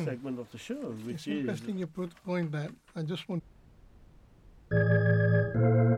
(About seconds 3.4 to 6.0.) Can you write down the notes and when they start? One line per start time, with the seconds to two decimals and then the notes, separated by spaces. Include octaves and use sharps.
4.71 A2 E3 G#4 D5 G#6
5.54 A#2 A#3 E4 A4 C5 F5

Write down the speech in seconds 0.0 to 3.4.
segment of the show, which it's is interesting you put point that I just want